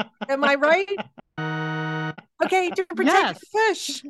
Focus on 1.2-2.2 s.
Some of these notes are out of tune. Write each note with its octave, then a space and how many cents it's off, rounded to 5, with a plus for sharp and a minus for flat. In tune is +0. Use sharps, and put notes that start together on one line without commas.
D#3 +20 A#4 +0 F#5 +0